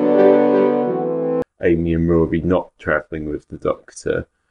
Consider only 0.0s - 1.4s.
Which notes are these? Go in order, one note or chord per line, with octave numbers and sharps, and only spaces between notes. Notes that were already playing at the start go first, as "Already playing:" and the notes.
Already playing: D3 F#3 B3 D4
G3 G4
G3 G4
E3 A3 C4 F#4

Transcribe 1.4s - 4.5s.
Amy and Rory not travelling with the Doctor,